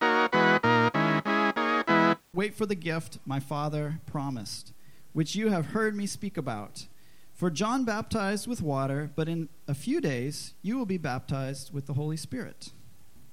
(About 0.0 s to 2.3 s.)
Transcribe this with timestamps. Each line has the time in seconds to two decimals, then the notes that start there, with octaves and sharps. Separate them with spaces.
0.01 A#3 D#4 F#4 A#4 C#5
0.32 E3 G#3 B3 F#4 B4
0.63 A#2 A#3 D#4 A#4
0.94 D#3 G#3 C#4 E4
1.25 G#3 C#4 E4 G#4
1.56 A#3 D#4 G#4 C#5
1.87 E3 G#3 B3 E4